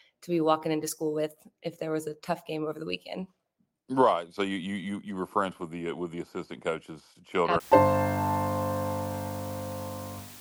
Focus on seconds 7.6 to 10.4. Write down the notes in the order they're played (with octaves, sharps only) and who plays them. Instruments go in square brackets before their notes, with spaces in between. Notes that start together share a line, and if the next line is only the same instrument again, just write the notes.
[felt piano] G1 C5 A5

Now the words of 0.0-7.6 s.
to be walking into school with if there was a tough game over the weekend. right? So you you you you were friends with the with the assistant coaches' children.